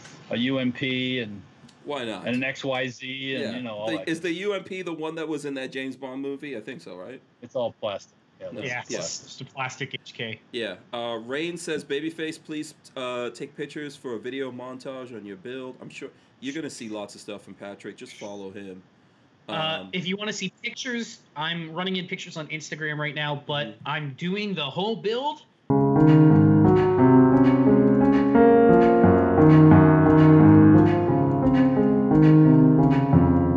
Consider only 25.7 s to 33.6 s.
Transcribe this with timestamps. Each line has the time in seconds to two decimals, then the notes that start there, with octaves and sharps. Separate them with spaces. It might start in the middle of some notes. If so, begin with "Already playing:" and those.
Already playing: C#3 G#3
25.96 D#3
26.30 G#2
26.64 F#3
26.98 C3
27.32 C#4
27.66 G#3
28.01 C#4
28.35 A#3
28.69 F3
29.04 F#2
29.38 D#3
29.71 F#2
30.06 D#3
30.40 G#2
30.74 F3
31.08 C#3
31.42 C4
31.76 G#3
32.11 D#3
32.45 C3
32.78 C#3
33.13 F2